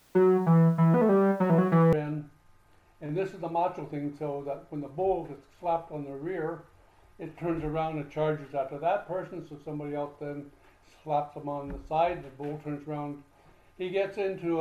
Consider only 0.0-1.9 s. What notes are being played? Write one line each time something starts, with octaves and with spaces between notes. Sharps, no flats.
F#3
E3
E3
B3
A3
G3
F#3
E3
F#3
E3